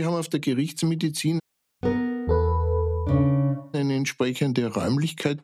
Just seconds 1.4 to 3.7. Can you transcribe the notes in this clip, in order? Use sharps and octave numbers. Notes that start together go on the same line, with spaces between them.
B3 A#4
E2 A4 B4
C#3 D4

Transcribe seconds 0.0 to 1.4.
wir haben auf der Gerichtsmedizin